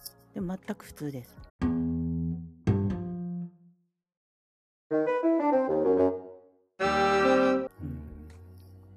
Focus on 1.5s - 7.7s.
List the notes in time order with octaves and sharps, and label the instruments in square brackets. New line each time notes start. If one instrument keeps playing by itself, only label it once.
[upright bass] E2
G2
F3
[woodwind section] D#3
B4
E4
D4
C4
D#2
F#2
F#2
[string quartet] D#2 G4 E6 [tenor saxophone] G3
[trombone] C4